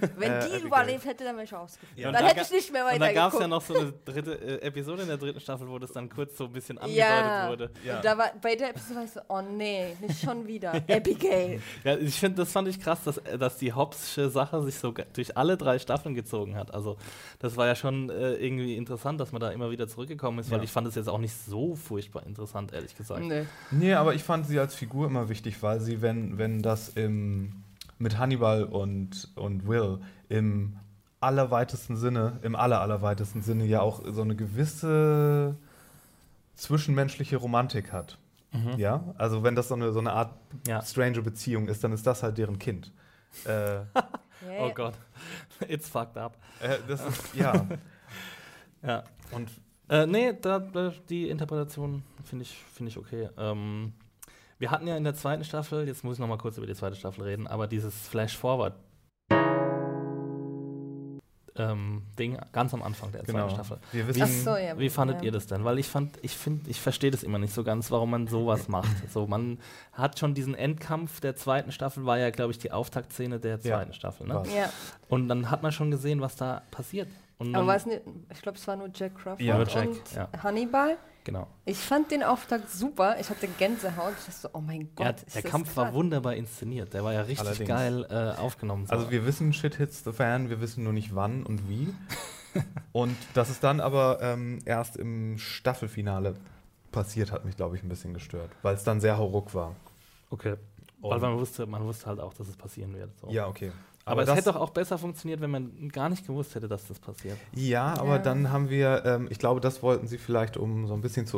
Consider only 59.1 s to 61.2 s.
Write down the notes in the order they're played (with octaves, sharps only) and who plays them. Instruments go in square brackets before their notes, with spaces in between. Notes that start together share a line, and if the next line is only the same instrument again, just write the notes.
[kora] C#3 E3 D#4 C#5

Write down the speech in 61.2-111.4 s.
ähm, Ding ganz am Anfang der genau. zweiten Staffel. Wir wissen, Ach so, ja. Wie fandet ja. ihr das denn? Weil ich fand, ich finde, ich verstehe das immer nicht so ganz, warum man sowas macht. So, man hat schon diesen Endkampf der zweiten Staffel, war ja, glaube ich, die Auftaktszene der Ja, zweiten Staffel. Ne? Ja, Und dann hat man schon gesehen, was da passiert. Und aber war es nicht, ich glaube, es war nur Jack Crawford Ja, Jack, und ja. Hannibal. genau. Ich fand den Auftakt super. Ich hatte Gänsehaut. Ich dachte so, oh mein Gott. Ja, ist der das Kampf war wunderbar inszeniert. Der war ja richtig Allerdings. geil äh, aufgenommen. So. Also wir wissen, Shit hits the fan, wir wissen nur nicht wann und wie. und dass es dann aber ähm, erst im Staffelfinale passiert, hat mich, glaube ich, ein bisschen gestört, weil es dann sehr hauruck war. okay. Weil man wusste, man wusste halt auch, dass es passieren wird. So. Ja, okay. Aber, es das- hätte doch auch besser funktioniert, wenn man gar nicht gewusst hätte, dass das passiert. Ja, aber Ja. dann haben wir, ähm, ich glaube, das wollten sie vielleicht, um so ein bisschen zu